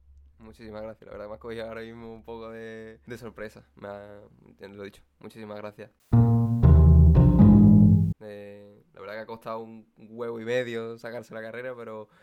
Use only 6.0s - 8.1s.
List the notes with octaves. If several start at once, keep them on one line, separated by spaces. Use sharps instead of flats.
A#2
D#2 C3 E3
A#1 C3
A1 G2 E3 G#3